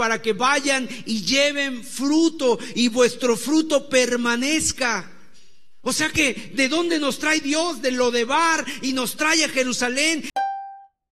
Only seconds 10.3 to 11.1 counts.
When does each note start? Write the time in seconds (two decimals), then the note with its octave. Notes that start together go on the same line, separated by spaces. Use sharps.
10.36 G5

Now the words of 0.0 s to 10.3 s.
para que vayan y lleven fruto y vuestro fruto permanezca. O sea que, ¿de dónde nos trae Dios? De lo de Bar y nos trae a Jerusalén